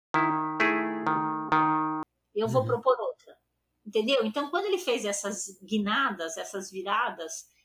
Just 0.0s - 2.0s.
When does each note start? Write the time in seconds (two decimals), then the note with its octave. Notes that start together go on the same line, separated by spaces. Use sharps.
0.14 D#3 E4
0.60 A3 E4 G#4
1.07 D#3
1.52 D#3